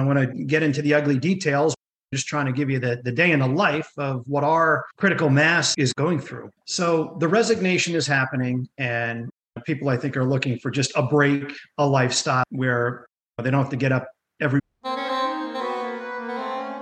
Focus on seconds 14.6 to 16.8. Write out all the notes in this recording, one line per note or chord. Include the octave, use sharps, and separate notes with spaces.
A#3 C4
C#4
C5
C4
D#4
A#3
C4
B3 F#4
A#3
B4
A#3
B3
A3 C4
C#4